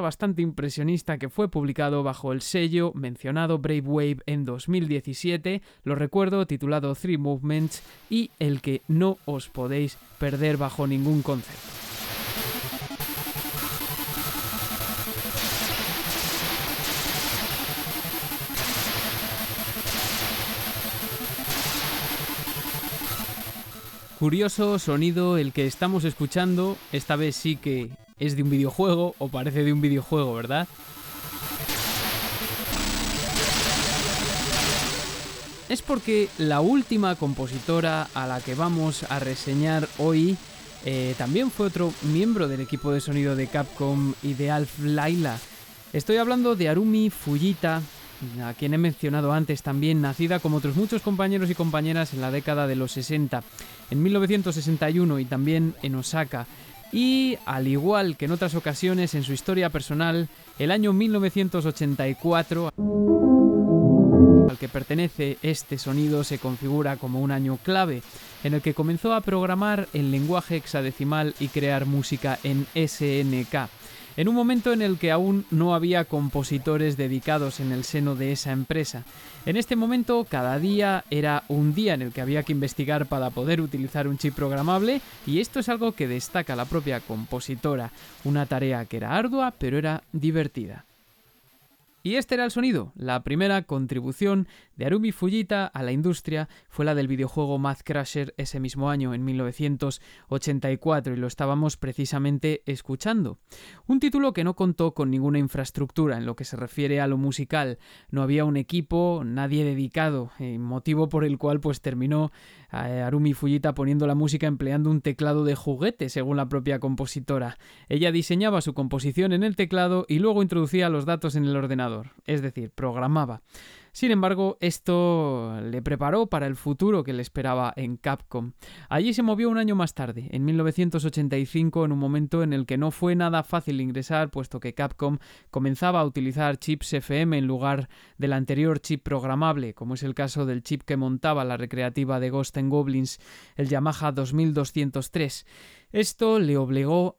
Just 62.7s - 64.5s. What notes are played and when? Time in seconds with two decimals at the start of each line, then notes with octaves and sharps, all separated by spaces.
62.78 G#3
62.93 G#3
63.08 E4
63.22 C4
63.38 G#3
63.53 G#3
63.68 E3
63.82 C3
63.97 G3
64.12 F2
64.28 E3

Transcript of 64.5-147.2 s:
al que pertenece este sonido se configura como un año clave, en el que comenzó a programar en lenguaje hexadecimal y crear música en SNK en un momento en el que aún no había compositores dedicados en el seno de esa empresa. En este momento cada día era un día en el que había que investigar para poder utilizar un chip programable y esto es algo que destaca la propia compositora, una tarea que era ardua pero era divertida. Y este era el sonido. La primera contribución de Arumi Fujita a la industria fue la del videojuego Math Crasher ese mismo año, en 1984, y lo estábamos precisamente escuchando. Un título que no contó con ninguna infraestructura en lo que se refiere a lo musical. No había un equipo, nadie dedicado, eh, motivo por el cual pues terminó eh, Arumi Fujita poniendo la música empleando un teclado de juguete, según la propia compositora. Ella diseñaba su composición en el teclado y luego introducía los datos en el ordenador es decir, programaba. Sin embargo, esto le preparó para el futuro que le esperaba en Capcom. Allí se movió un año más tarde, en 1985, en un momento en el que no fue nada fácil ingresar, puesto que Capcom comenzaba a utilizar chips FM en lugar del anterior chip programable, como es el caso del chip que montaba la recreativa de Ghost Goblins, el Yamaha 2203. Esto le obligó